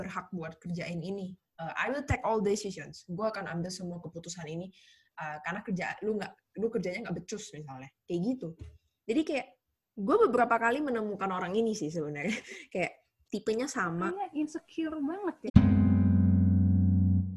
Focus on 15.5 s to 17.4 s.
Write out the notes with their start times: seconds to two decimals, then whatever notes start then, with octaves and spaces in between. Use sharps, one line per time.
15.55 F#2 G#3 B3 C4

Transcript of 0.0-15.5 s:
berhak buat kerjain ini. Uh, I will take all decisions. Gue akan ambil semua keputusan ini uh, karena kerja lu nggak lu kerjanya nggak becus misalnya. Kayak gitu. Jadi kayak gue beberapa kali menemukan orang ini sih sebenarnya. kayak tipenya sama. Kayaknya insecure banget ya.